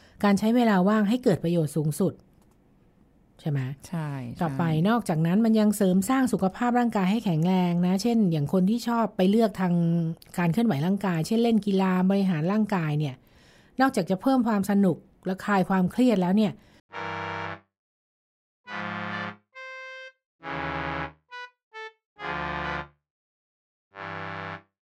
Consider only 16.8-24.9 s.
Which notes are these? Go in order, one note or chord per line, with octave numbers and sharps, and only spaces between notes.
G2 E3 A#4
G#2 F3 B4
D5
C5
D#2 C#3 E3
B4
A4
D2 D3 F3 G#4
B4
G2 E3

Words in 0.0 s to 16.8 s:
การใช้เวลาว่างให้เกิดประโยชน์สูงสุดใช่ไหมใช่ต่อไปนอกจากนั้นมันยังเสริมสร้างสุขภาพร่างกายให้แข็งแรงนะ เช่น อย่างคนที่ชอบไปเลือกทางการเคลื่อนไหวร่างกาย เช่นเล่นกีฬาบริหารร่างกายเนี่ยนอกจากจะเพิ่มความสนุกและคลายความเครียดแล้วเนี่ย